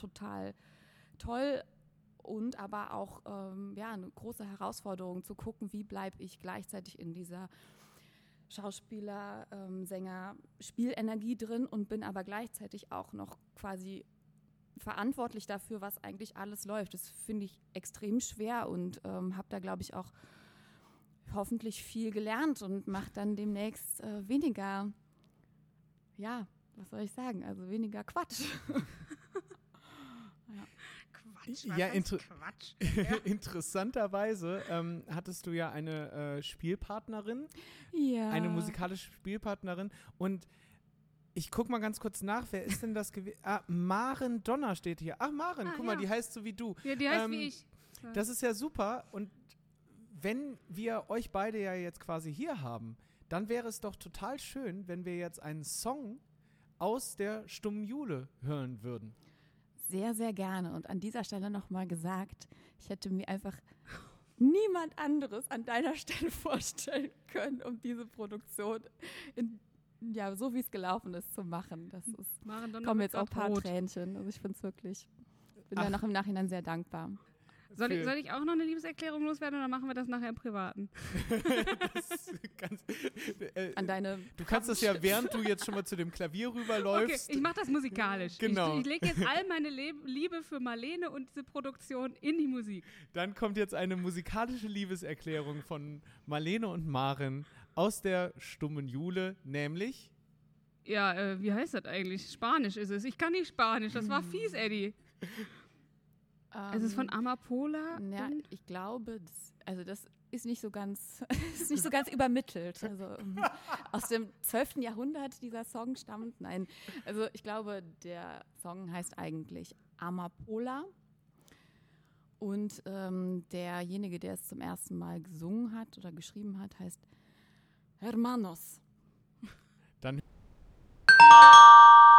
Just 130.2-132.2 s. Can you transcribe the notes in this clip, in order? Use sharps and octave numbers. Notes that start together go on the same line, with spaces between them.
G6
A#5
D6
G6
D6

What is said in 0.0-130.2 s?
total toll und aber auch ähm, ja, eine große Herausforderung zu gucken, wie bleibe ich gleichzeitig in dieser Schauspieler, ähm, Sänger, Spielenergie drin und bin aber gleichzeitig auch noch quasi verantwortlich dafür, was eigentlich alles läuft. Das finde ich extrem schwer und ähm, habe da, glaube ich, auch hoffentlich viel gelernt und mache dann demnächst äh, weniger, ja, was soll ich sagen, also weniger Quatsch. Quatsch, Ja, inter- Quatsch. Interessanterweise ähm, hattest du ja eine äh, Spielpartnerin, ja. eine musikalische Spielpartnerin und ich guck mal ganz kurz nach, wer ist denn das gewesen? Ah, Maren Donner steht hier. Ach, Maren, Ah, guck mal, ja. die heißt so wie du. Ja, die heißt Ähm, wie ich. Das ist ja super. Und wenn wir euch beide ja jetzt quasi hier haben, dann wäre es doch total schön, wenn wir jetzt einen Song aus der Stummen Jule hören würden. Sehr, sehr gerne. Und an dieser Stelle nochmal gesagt, ich hätte mir einfach niemand anderes an deiner Stelle vorstellen können, um diese Produktion in ja, so wie es gelaufen ist, zu machen. Das ist, kommen jetzt auch ein paar rot. Tränchen. Also ich finde es wirklich, bin Ach. da noch im Nachhinein sehr dankbar. Soll ich, soll ich auch noch eine Liebeserklärung loswerden oder machen wir das nachher im Privaten? Ganz, äh, An deine du kannst das ja, während du jetzt schon mal zu dem Klavier Okay, rüberläufst. ich mache das musikalisch. Genau. Ich, ich lege jetzt all meine Le Liebe für Marlene und diese Produktion in die Musik. Dann kommt jetzt eine musikalische Liebeserklärung von Marlene und Maren aus der stummen Jule, nämlich Ja, äh, wie heißt das eigentlich? Spanisch ist es. Ich kann nicht Spanisch. Das war fies, Eddie. Es ist von Amapola. Ähm, Ja, und- ich glaube, das, also das ist nicht so ganz, ist nicht so ganz übermittelt. Also ähm, aus dem 12. Jahrhundert dieser Song stammt. Nein, also ich glaube, der Song heißt eigentlich Amapola. Und ähm, derjenige, der es zum ersten Mal gesungen hat oder geschrieben hat, heißt Hermanos. Dann